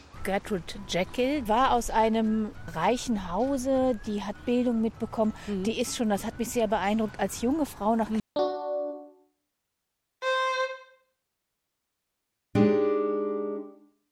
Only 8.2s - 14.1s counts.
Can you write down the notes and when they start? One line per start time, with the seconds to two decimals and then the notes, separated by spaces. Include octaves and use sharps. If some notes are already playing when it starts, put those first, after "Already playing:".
8.36 D4 F#4
10.23 C5
12.55 G#3 D4 D#4 G4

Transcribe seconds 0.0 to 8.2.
Gertrude Jekyll war aus einem reichen Hause, die hat Bildung mitbekommen. Mhm. Die ist schon, das hat mich sehr beeindruckt, als junge Frau nach mhm.